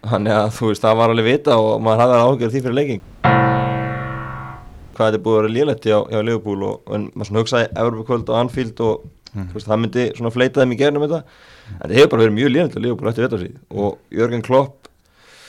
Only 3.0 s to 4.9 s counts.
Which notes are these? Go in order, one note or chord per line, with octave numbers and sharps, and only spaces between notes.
C2 A2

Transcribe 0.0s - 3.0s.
þannig að þú veist, það var alveg vita og maður hafði áhugjör því fyrir leikin